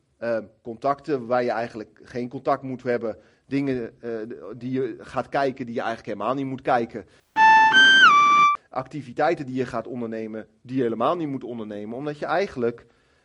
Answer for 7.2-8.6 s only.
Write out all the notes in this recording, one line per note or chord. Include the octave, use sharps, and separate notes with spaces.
A5
G6
D6